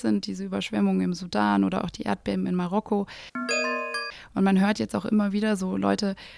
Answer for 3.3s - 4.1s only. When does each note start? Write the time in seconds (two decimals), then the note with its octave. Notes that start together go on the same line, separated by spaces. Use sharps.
3.35 B3
3.49 A#4 D5 D#5 G#6 D#7
3.64 C6 A6
3.94 D6 G#6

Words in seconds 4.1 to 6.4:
Und man hört jetzt auch immer wieder so Leute,